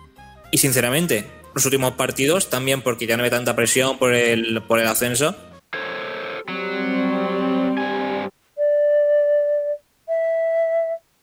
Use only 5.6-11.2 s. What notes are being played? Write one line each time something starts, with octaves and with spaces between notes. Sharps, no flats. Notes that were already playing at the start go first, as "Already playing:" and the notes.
A4 C5 C#5
F#3 G3 C4
G2 G#5
D5
E5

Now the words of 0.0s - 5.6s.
y sinceramente, los últimos partidos también porque ya no hay tanta presión por el, por el ascenso,